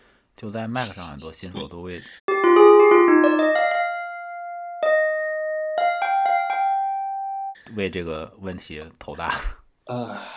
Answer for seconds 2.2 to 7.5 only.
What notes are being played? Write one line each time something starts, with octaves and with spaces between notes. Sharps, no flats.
G4
F4
G#4
G4
F4
D#4
D5
D#5
F5
F5
D#5
F5
G5
F5
G5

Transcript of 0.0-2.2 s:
就在 Mac 上，很多新手都为